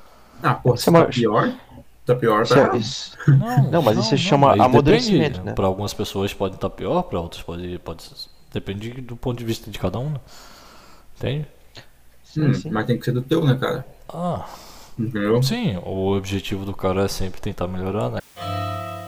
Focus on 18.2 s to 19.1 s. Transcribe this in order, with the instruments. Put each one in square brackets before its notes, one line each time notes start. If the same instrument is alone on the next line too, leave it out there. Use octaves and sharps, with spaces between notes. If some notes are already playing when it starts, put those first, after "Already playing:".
[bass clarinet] G2 [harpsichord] F3 E4 [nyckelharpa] D#5 E5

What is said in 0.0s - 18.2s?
Ah, pô, se é tá pior, tá pior, tá é- errado. isso- Não, Não, mas isso se chama aí amadurecimento, depende. né? Para algumas pessoas pode estar pior, para outras pode, pode. Depende do ponto de vista de cada um, né? Entende? sim, Hum, sim. mas tem que ser do teu, né, cara? Ah, Entendeu? sim, o objetivo do cara é sempre tentar melhorar, né?